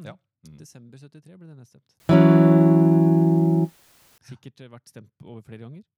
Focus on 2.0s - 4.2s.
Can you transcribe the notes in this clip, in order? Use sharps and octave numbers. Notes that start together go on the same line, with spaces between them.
E3 F#3 C#4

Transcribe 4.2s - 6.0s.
Sikkert eh, vært stemt over flere ganger,